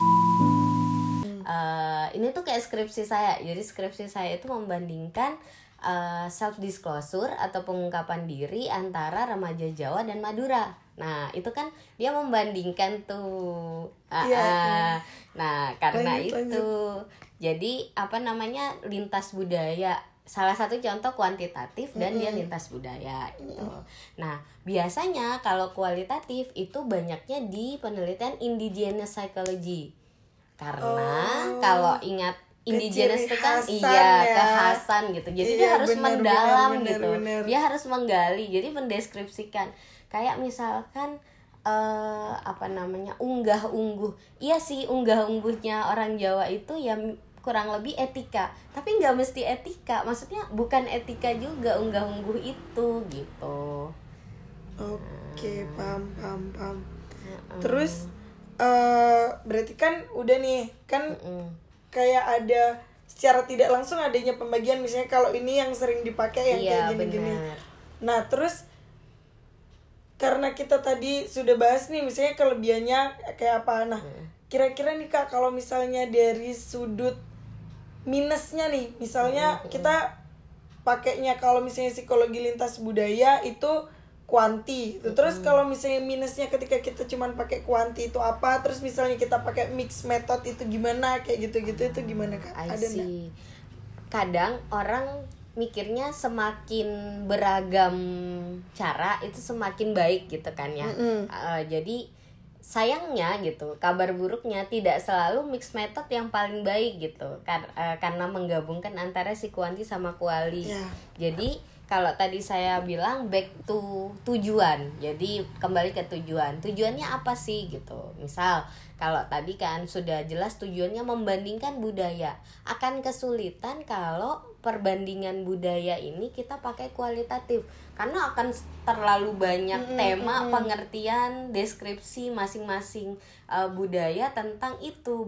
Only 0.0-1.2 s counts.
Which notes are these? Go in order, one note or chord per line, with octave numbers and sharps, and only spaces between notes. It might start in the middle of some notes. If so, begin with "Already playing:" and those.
Already playing: A2 F3 A3 E4 B5
A2 E3 B3 D4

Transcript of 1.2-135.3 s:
eh, ini tuh kayak skripsi saya. Jadi skripsi saya itu membandingkan self disclosure atau pengungkapan diri antara remaja Jawa dan Madura nah itu kan dia membandingkan tuh Ah, Iya, ah. iya. nah karena Lanjut, itu jadi apa namanya lintas budaya salah satu contoh kuantitatif dan dia lintas budaya gitu. Nah, biasanya kalau kualitatif itu banyaknya di penelitian indigenous psychology. Karena Oh. kalau ingat indigenous itu kan iya ya. kekhasan gitu. Jadi Iya, dia harus benar, mendalam benar, gitu. benar. Dia harus menggali. Jadi mendeskripsikan kayak misalkan eh apa namanya unggah ungguh iya sih unggah ungguhnya orang Jawa itu ya kurang lebih etika. Tapi nggak mesti etika. Maksudnya bukan etika juga unggah ungguh itu gitu. Oke paham paham paham. Terus eh berarti kan udah nih kan kayak ada secara tidak langsung adanya pembagian. Misalnya kalau ini yang sering dipakai yang iya kayak gini-gini. Nah, terus karena kita tadi sudah bahas nih misalnya kelebihannya kayak apa. Nah, kira-kira nih Kak kalau misalnya dari sudut minusnya nih, misalnya kita pakainya kalau misalnya psikologi lintas budaya itu kuanti. Gitu. Terus kalau misalnya minusnya ketika kita cuman pakai kuanti itu apa? Terus misalnya kita pakai mix method itu gimana? Kayak gitu-gitu itu gimana Kak? I Ada. Kadang orang mikirnya semakin beragam cara itu semakin baik gitu kan ya. Mm-mm. Eh, jadi sayangnya gitu kabar buruknya tidak selalu mix method yang paling baik gitu Kar- eh, karena menggabungkan antara si kuanti sama kuali. Ya. Jadi kalau tadi saya bilang back to tujuan. Jadi kembali ke tujuan. Tujuannya apa sih gitu. Misal kalau tadi kan sudah jelas tujuannya membandingkan budaya. Akan kesulitan kalau perbandingan budaya ini kita pakai kualitatif karena akan terlalu banyak tema, pengertian, deskripsi masing-masing uh, budaya tentang itu.